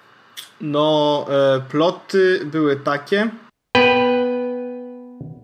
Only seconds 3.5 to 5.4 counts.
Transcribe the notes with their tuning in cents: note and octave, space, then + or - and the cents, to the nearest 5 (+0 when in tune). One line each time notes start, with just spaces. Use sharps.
B3 +0 B4 +0 G5 +0